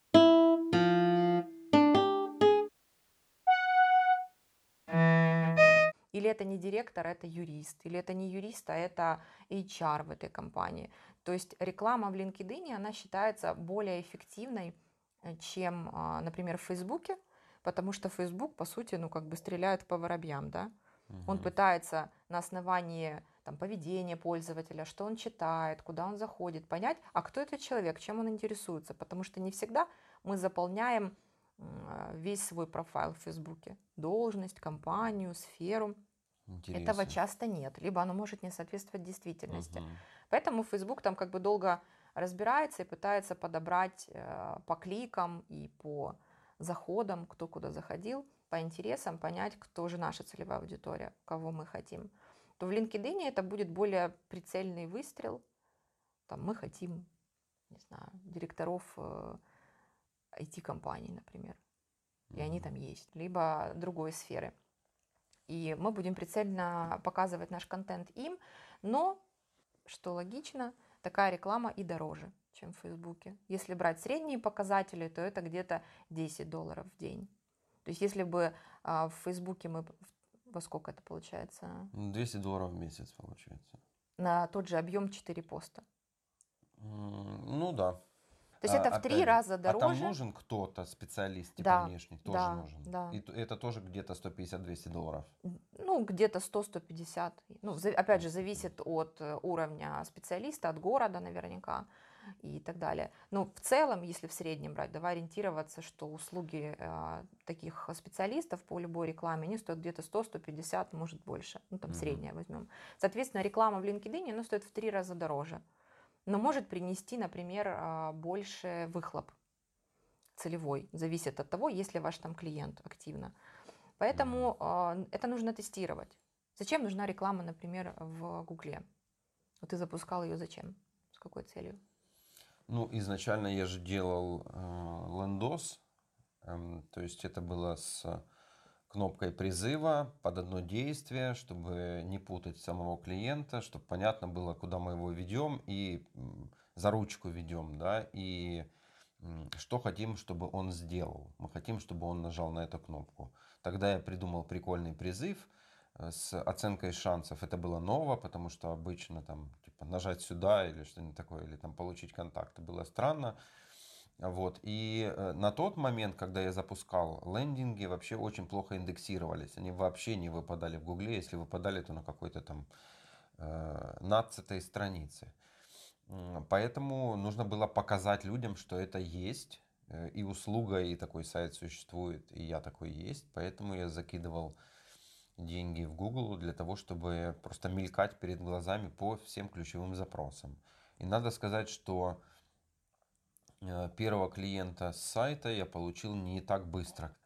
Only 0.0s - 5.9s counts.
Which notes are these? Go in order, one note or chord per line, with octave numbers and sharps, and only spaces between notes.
E4
F3
D4
G4
G#4
F#5
E3
D#5